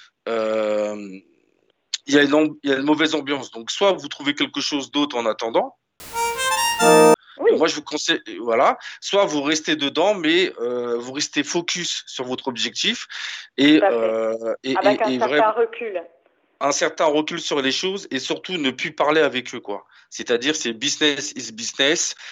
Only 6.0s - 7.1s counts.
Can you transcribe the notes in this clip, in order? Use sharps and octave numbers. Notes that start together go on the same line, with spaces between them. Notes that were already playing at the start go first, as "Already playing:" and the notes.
A#4
C5
A5
A#5
F3 A#3 D#4 F5 A5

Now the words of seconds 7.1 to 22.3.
Oui, Moi, je vous conseille, voilà. Soit vous restez dedans, mais euh, vous restez focus sur votre objectif et euh, et, avec et- un et certain vraiment recul. un certain recul sur les choses et surtout ne plus parler avec eux, quoi. C'est-à-dire, c'est business is business.